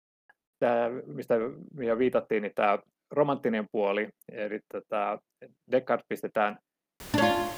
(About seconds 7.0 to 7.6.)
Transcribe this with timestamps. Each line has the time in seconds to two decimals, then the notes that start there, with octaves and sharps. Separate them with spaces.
7.14 D4
7.18 C#4
7.22 F4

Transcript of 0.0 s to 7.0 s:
tämä, mistä mihin viitattiin, niin tämä romanttinen puoli, eli tota, Descartes pistetään